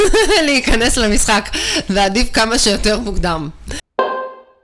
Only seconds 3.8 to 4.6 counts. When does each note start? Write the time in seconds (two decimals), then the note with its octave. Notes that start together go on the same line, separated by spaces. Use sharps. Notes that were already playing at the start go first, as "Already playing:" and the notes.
3.99 C5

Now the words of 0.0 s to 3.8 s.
להיכנס למשחק, ועדיף כמה שיותר מוקדם.